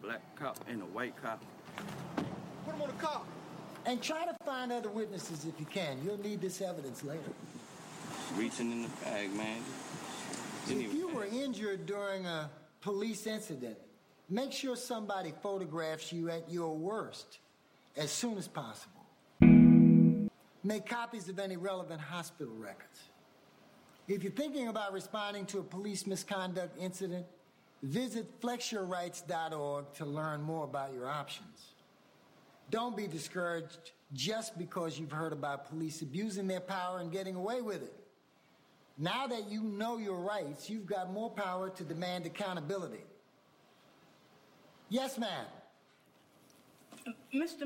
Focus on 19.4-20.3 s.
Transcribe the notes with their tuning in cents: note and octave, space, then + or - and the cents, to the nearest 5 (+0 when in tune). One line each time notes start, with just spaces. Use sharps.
E3 +0 G#3 +0 B3 -40